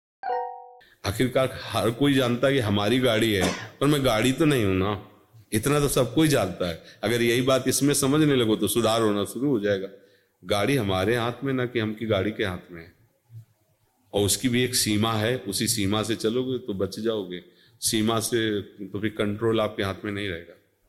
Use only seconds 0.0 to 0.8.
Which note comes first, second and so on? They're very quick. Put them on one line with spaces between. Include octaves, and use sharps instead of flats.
G5 F#5 B4 A#5